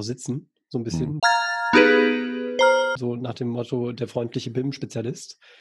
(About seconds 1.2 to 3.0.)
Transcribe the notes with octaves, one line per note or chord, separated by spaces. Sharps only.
F5 A#5 F6 G#6 A6
B3 D#4 G4 G#4 B4
C5 A#5 F6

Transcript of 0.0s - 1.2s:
sitzen. So ein bisschen, mhm.